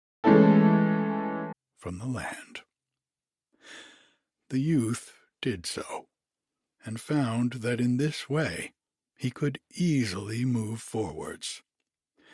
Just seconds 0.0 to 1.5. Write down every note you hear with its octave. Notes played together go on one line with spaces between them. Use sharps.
E3 G#3 A3 C#4 E4 A4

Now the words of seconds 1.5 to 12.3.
from the land. The youth did so, and found that in this way he could easily move forwards.